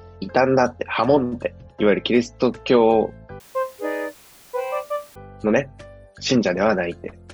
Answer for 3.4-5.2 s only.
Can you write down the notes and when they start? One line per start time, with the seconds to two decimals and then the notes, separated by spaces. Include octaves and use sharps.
3.55 C5
3.80 D#4 G#4 B4 D5
4.53 B4 C5 G5 B5
4.72 D5
4.90 D5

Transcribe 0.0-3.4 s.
異端だって、破門って、いわゆるキリスト教